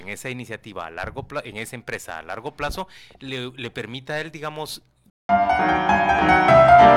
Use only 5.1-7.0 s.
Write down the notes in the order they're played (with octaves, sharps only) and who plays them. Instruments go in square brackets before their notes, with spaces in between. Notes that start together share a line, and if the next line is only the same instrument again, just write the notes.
[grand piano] G2 F5
F#5
D#3 F#3
G5
G2 G#5
G5
D#3 F#3
F#5
C2 E5
F5
G3 A#3 D4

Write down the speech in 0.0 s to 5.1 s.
en esa iniciativa a largo plazo, en esa empresa a largo plazo, le, permita a él, digamos,